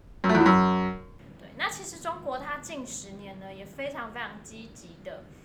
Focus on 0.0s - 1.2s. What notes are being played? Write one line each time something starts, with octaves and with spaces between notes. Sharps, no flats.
F#2
A3
E2
E3
F#2